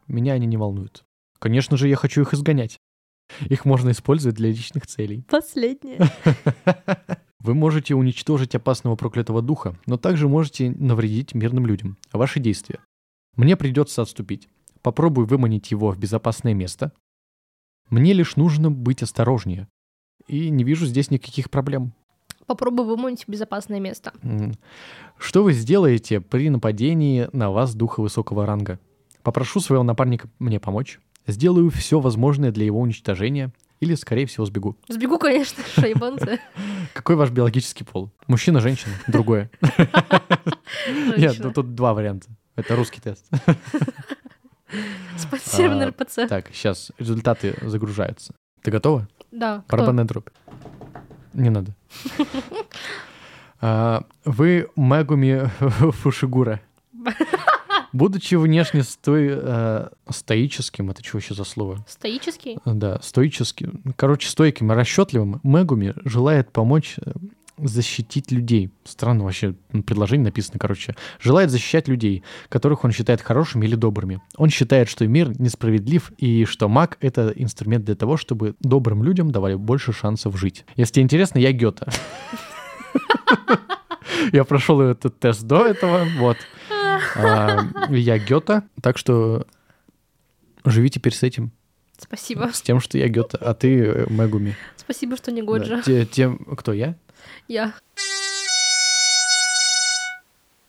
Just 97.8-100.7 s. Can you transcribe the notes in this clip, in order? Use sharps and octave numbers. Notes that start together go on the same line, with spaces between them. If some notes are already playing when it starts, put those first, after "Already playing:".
G4
F#5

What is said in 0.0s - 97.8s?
Меня они не волнуют. Конечно же, я хочу их изгонять. Их можно использовать для личных целей. Последнее. Вы можете уничтожить опасного проклятого духа, но также можете навредить мирным людям. Ваши действия. Мне придется отступить. Попробую выманить его в безопасное место. Мне лишь нужно быть осторожнее. И не вижу здесь никаких проблем. Попробуй выманить безопасное место. Что вы сделаете при нападении на вас духа высокого ранга? Попрошу своего напарника мне помочь. Сделаю все возможное для его уничтожения. Или, скорее всего, сбегу. Сбегу, конечно, шайбанцы. Какой ваш биологический пол? Мужчина, женщина? Другое. Нет, ну тут два варианта. Это русский тест. А, РПЦ. Так, сейчас результаты загружаются. Ты готова? Да. Барабанная дробь. Не надо. А, Вы Мегуми Фушигура. Будучи внешне стой, э, стоическим, это что еще за слово? Стоический? Да, стоическим, короче, стойким и расчетливым, Мегуми желает помочь э, защитить людей. Странно вообще предложение написано, короче. Желает защищать людей, которых он считает хорошими или добрыми. Он считает, что мир несправедлив и что маг— это инструмент для того, чтобы добрым людям давали больше шансов жить. Если тебе интересно, я Гёта. Я прошел этот тест до этого, вот. А, Я Гёта, так что живи теперь с этим, Спасибо. с тем, что я Гёта, а ты э, Мегуми. Спасибо, что не Да, Годжа. те- Тем, кто я? Я.